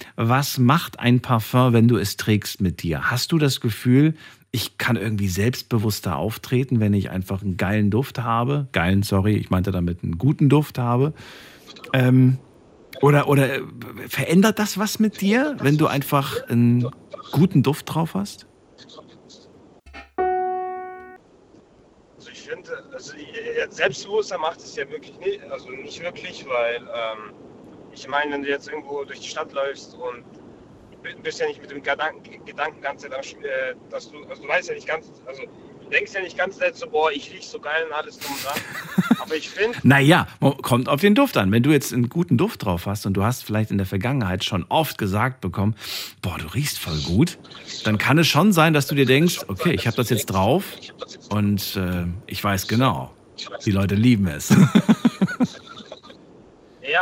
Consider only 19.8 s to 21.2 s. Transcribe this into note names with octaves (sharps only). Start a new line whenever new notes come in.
F#4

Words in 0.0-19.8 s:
was macht ein Parfum, wenn du es trägst mit dir? Hast du das Gefühl, ich kann irgendwie selbstbewusster auftreten, wenn ich einfach einen geilen Duft habe? Geilen, sorry, ich meinte damit einen guten Duft habe. Ähm, oder, oder äh, verändert das was mit dir, wenn du einfach einen guten Duft drauf hast?